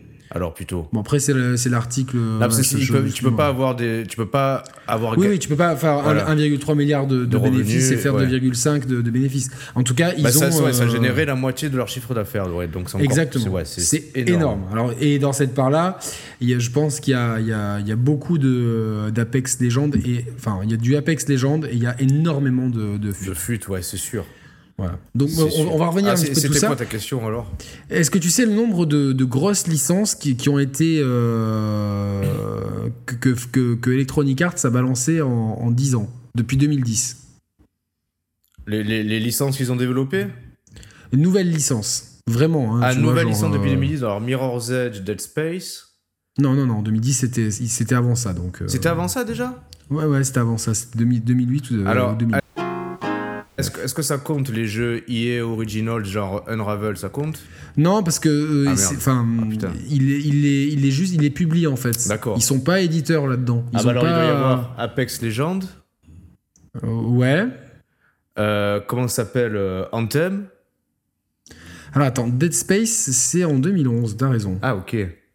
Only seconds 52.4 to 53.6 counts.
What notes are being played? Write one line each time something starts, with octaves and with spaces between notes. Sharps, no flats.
C3 F#3 A#3 F4 G#4
A#2 G#3 C4 D#4